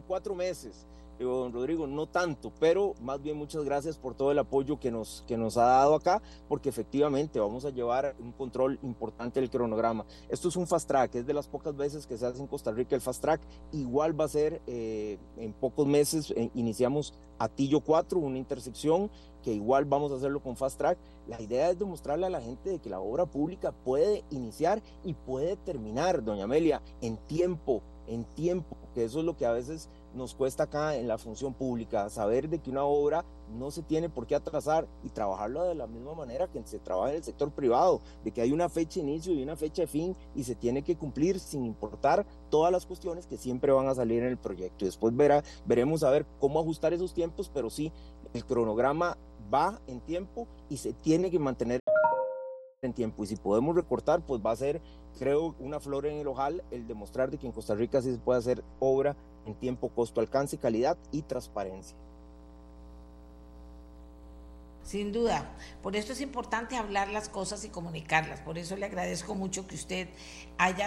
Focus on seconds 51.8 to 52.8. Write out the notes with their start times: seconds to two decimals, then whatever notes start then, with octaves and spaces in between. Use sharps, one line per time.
51.87 D#5
51.96 F6
52.04 A#5
52.12 C5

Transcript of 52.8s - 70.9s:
en tiempo. Y si podemos recortar, pues va a ser, creo, una flor en el ojal el demostrar de que en Costa Rica sí se puede hacer obra en tiempo, costo, alcance, calidad y transparencia. Sin duda, por eso es importante hablar las cosas y comunicarlas. Por eso le agradezco mucho que usted haya